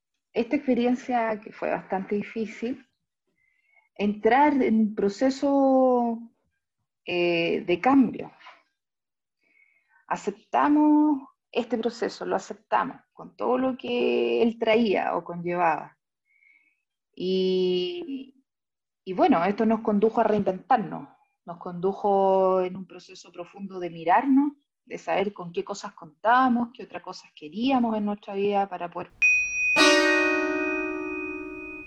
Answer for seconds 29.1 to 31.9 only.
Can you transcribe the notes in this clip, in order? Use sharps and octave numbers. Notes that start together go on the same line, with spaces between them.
D#7
D4 D#4 F#4